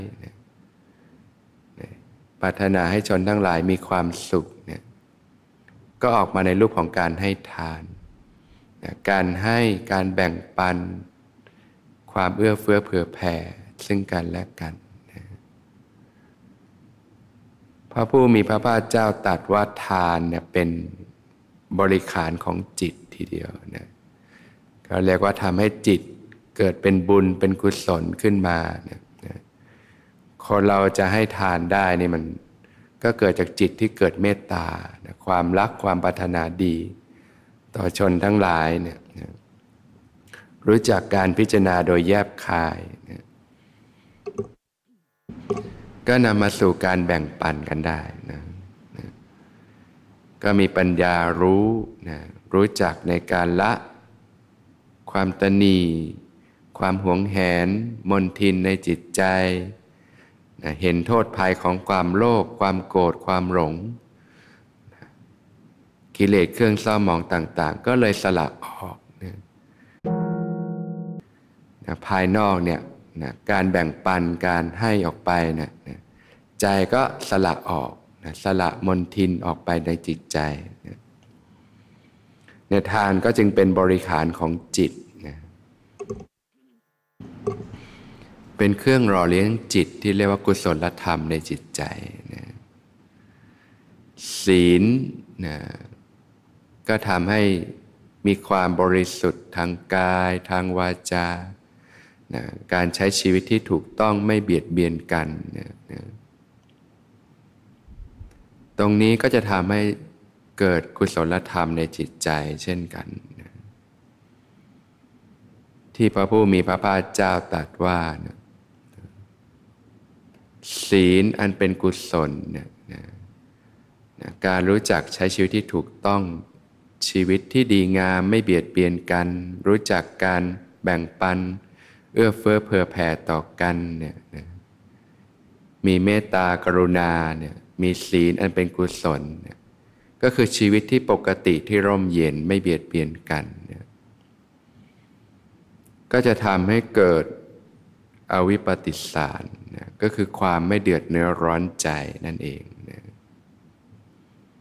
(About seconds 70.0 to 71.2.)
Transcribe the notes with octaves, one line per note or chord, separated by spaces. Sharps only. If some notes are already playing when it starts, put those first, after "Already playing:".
E3 F3 G#3 A#4 C#5 F#5